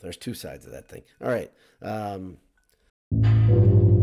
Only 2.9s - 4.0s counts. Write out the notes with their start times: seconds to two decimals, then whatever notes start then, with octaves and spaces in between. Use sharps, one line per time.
3.12 A1
3.48 G2 F3